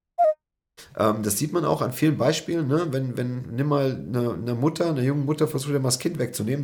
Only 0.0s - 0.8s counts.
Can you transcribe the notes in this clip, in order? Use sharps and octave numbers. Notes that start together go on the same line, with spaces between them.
F5
D#5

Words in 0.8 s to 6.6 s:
Ähm, das sieht man auch an vielen Beispielen. Ne? Wenn, wenn, nimm mal eine, eine, Mutter, eine junge Mutter versucht, mal das Kind wegzunehmen,